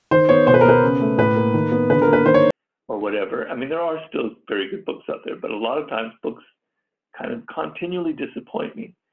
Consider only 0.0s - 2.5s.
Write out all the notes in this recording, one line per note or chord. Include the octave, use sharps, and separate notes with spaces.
D#3 C5
B3 C#5
B2 C5
B4
A#4
B3 B4
C#3
A3
A2 B4
A#3
D#3
B3
D3 B4
A#4
A#3
B4
D#3 C5
C#5